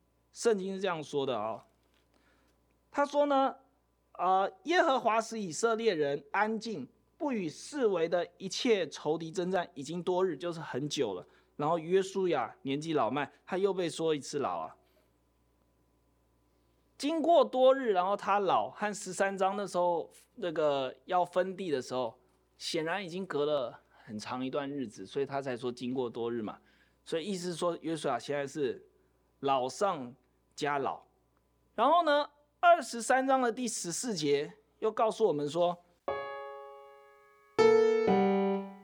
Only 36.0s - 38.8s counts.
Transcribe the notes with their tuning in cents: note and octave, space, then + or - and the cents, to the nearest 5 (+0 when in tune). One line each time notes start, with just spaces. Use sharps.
G#4 +0 C#5 +5
A#3 +15 A4 +0
G3 +0 G#4 +0 F#5 +0